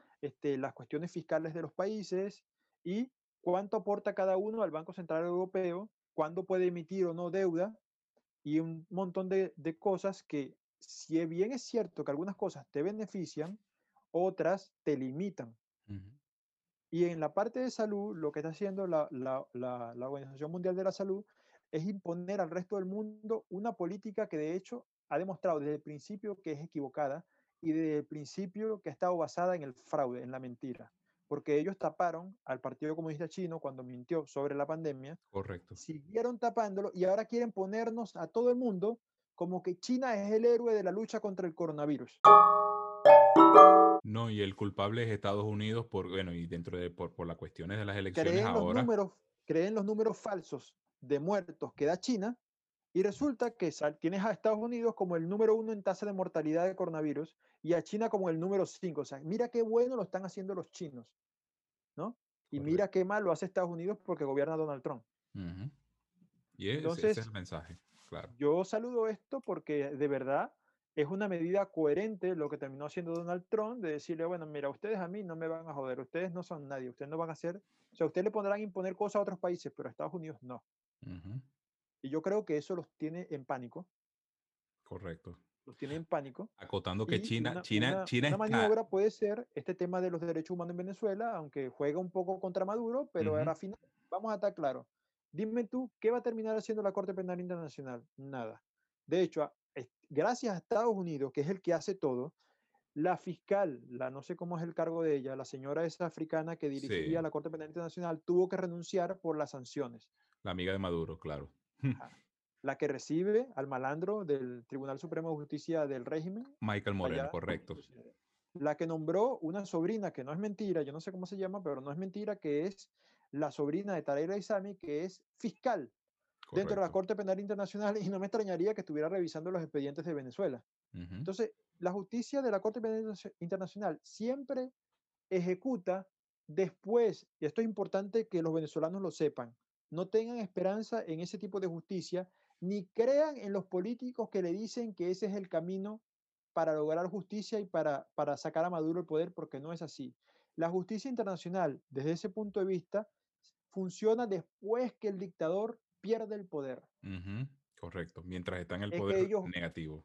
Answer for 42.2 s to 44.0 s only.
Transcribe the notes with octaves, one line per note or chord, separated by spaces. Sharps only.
G#4 D#5 G#5 C#6 D#6
D5 D#5 G5 A5
E4 G4 B5 E6
G#4 A4 D5 F#5 D6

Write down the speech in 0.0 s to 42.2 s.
este, las cuestiones fiscales de los países y cuánto aporta cada uno al Banco Central Europeo, cuándo puede emitir o no deuda y un montón de, cosas que, si bien es cierto que algunas cosas te benefician, otras te limitan. Y en la parte de salud, lo que está haciendo la, la, Organización Mundial de la Salud es imponer al resto del mundo una política que de hecho ha demostrado desde el principio que es equivocada y desde el principio que ha estado basada en el fraude, en la mentira. Porque ellos taparon al Partido Comunista Chino cuando mintió sobre la pandemia. Correcto. Siguieron tapándolo y ahora quieren ponernos a todo el mundo como que China es el héroe de la lucha contra el coronavirus.